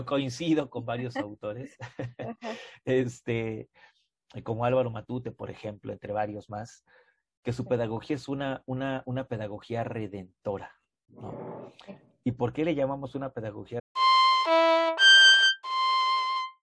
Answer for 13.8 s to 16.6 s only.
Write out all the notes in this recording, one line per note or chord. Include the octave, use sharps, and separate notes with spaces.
C6
E4
G6
C6